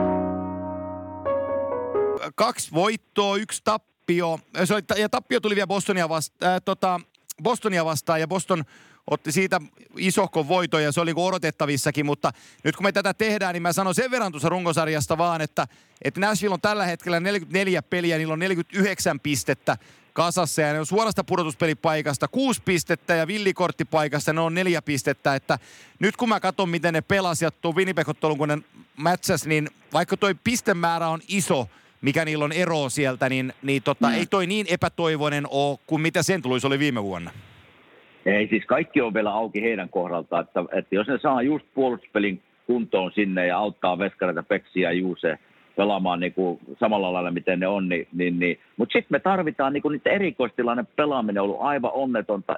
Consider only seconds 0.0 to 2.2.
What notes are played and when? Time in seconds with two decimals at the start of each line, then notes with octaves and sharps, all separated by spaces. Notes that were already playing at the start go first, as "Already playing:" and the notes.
Already playing: F#2 F#3 D#4
1.26 C#5
1.49 C#5
1.71 B4
1.95 G#4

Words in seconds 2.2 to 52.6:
kaksi voittoa, yksi tappio. Se oli, ja tappio tuli vielä Bostonia, vasta, äh, tota, Bostonia vastaan, ja Boston otti siitä isohkon voiton ja se oli niinku odotettavissakin, mutta nyt kun me tätä tehdään, niin mä sanon sen verran tuossa runkosarjasta vaan, että, että Nashville on tällä hetkellä 44 peliä, niillä on 49 pistettä kasassa ja ne on suorasta pudotuspelipaikasta kuusi pistettä ja villikorttipaikasta ne on neljä pistettä, että nyt kun mä katson miten ne pelasivat tuon Winnipeg-ottelun kun ne matchas, niin vaikka toi pistemäärä on iso, mikä niillä on ero sieltä, niin, niin tota, mm. ei toi niin epätoivoinen ole kuin mitä sen tulisi oli viime vuonna. Ei, siis kaikki on vielä auki heidän kohdalta, että, että jos ne saa just puolustuspelin kuntoon sinne ja auttaa veskareita, peksiä ja juuse pelaamaan niin kuin samalla lailla, miten ne on, niin, niin, niin. mutta sitten me tarvitaan niin kuin niitä erikoistilanne pelaaminen on ollut aivan onnetonta.